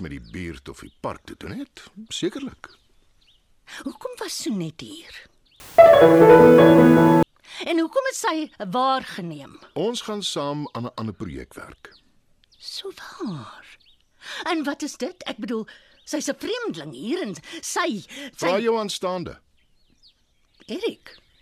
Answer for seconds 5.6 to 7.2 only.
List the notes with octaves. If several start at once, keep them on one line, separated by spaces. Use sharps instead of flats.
E5
D5
C#5
E3 B4
E3 A4
B4
B3
E3 C#5
B3
E3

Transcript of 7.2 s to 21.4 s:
En hoekom het sy waargeneem? Ons gaan saam aan 'n ander projek werk. So waar. En wat is dit? Ek bedoel, sy's 'n vreemdeling hier en sy Vra sy jou aanstaande. Erik.